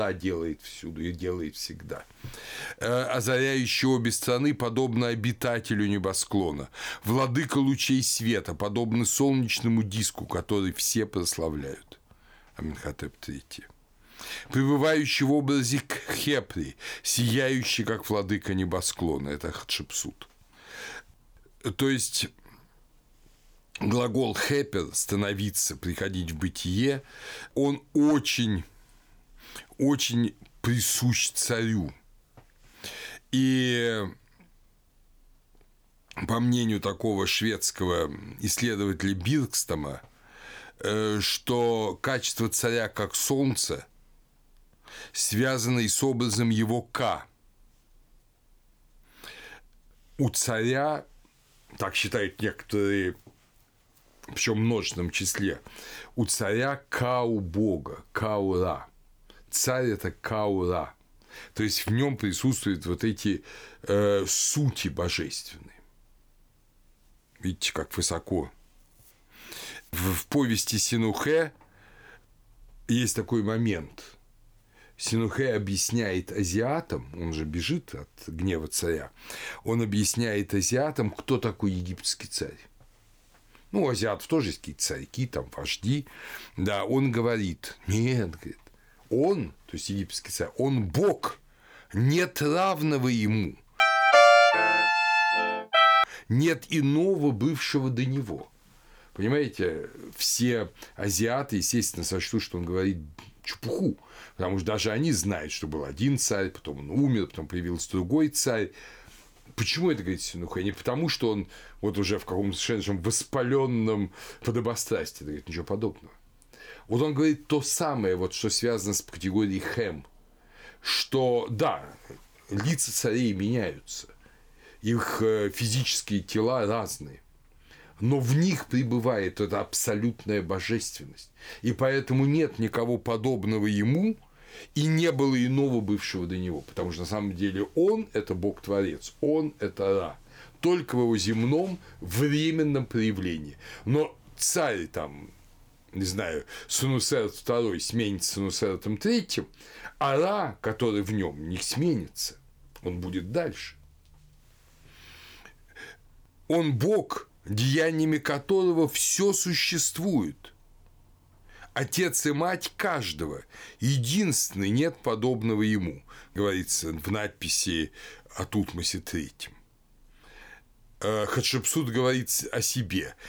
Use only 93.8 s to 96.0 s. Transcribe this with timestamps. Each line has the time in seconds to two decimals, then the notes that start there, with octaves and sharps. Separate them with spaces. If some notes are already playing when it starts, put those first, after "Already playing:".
Already playing: E5 G5
94.12 D5 F5
94.52 A2 F3 A3 F5 A5
95.33 A2 F3 A3 C4
95.73 E5 G5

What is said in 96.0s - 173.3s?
нет иного бывшего до него. Понимаете, все азиаты, естественно, сочтут, что он говорит чепуху, потому что даже они знают, что был один царь, потом он умер, потом появился другой царь. Почему это говорит Синуха? Не потому, что он вот уже в каком-то совершенно воспаленном подобострастии, говорит, ничего подобного. Вот он говорит то самое, вот, что связано с категорией хэм, что да, лица царей меняются, их э, физические тела разные, но в них пребывает эта абсолютная божественность. И поэтому нет никого подобного ему, и не было иного бывшего до него, потому что на самом деле он– это Бог-творец, он– это Ра, только в его земном временном проявлении. Но царь там, не знаю, Сунусерт II сменится Сунусертом III, а Ра, который в нем, не сменится, он будет дальше. Он Бог, деяниями которого все существует. Отец и мать каждого, единственный, нет подобного ему, говорится в надписи о Тутмосе третьем. Э, Хатшепсут говорит о себе.